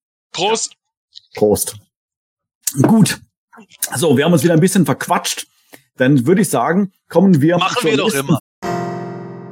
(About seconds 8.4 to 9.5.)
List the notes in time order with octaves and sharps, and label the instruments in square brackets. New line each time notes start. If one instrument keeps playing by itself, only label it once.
[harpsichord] C2 A#2 F3 A3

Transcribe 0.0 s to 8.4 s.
Prost. Prost. Gut. So, wir haben uns wieder ein bisschen verquatscht. Dann würde ich sagen, kommen wir Machen zur wir nächsten immer.